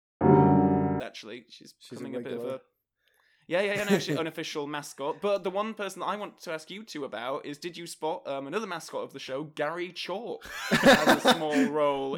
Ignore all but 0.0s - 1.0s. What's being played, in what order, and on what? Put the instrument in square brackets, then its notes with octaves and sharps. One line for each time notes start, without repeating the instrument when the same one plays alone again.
[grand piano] F#2 D3 G3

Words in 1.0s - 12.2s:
Actually, she's, She's a becoming a, bit of a yeah, yeah, yeah. No, she's an unofficial mascot. But the one person that I want to ask you two about is: Did you spot um, another mascot of the show, Gary Chalk, has a small role?